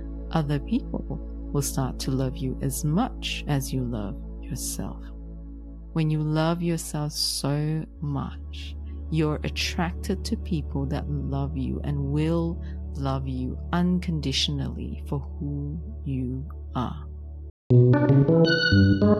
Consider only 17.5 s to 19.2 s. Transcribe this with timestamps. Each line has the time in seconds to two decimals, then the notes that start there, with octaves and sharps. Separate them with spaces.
17.70 B2
17.94 D4
18.09 C#3
18.28 E3
18.45 F#6
18.72 G2
19.02 G#3